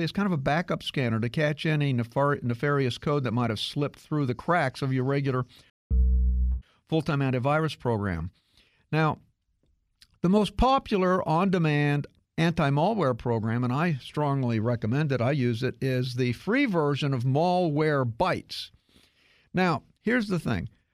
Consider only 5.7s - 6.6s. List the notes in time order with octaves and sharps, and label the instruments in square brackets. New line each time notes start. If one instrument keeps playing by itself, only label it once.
[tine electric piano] B1